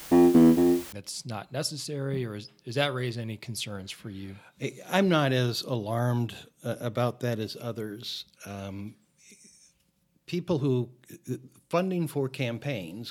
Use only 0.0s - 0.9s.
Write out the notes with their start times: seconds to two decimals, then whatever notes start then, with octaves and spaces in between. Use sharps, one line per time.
0.11 F2
0.34 E2
0.57 F2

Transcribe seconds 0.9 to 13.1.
that's not necessary, or is, does that raise any concerns for you? I'm not as alarmed uh, about that as others. Um, people who funding for campaigns